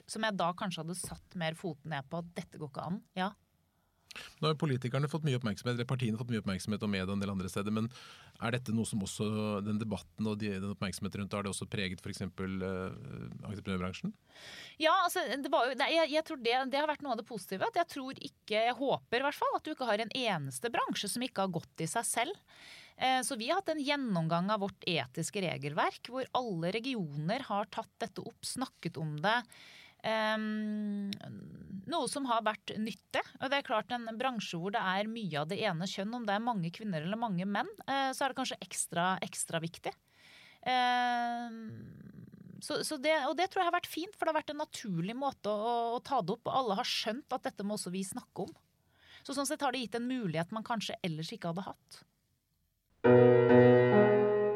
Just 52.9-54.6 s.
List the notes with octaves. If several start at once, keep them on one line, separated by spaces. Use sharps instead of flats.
B2 A#4
B2
G#3